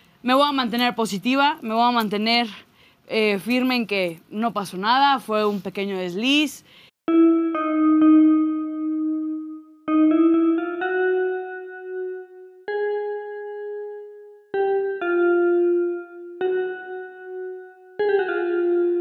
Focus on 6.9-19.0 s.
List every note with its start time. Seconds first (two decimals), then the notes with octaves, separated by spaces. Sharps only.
7.08 E4
7.55 D#4
8.01 D#4
9.88 D#4
10.11 E4
10.34 E4
10.58 F4
10.81 F#4
12.68 G#4
14.54 G4
15.01 F4
16.41 F#4
17.99 G#4
18.09 G4
18.19 F#4
18.28 F4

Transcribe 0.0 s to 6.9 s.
me voy a mantener positiva, me voy a mantener eh, firme en que no pasó nada, fue un pequeño desliz,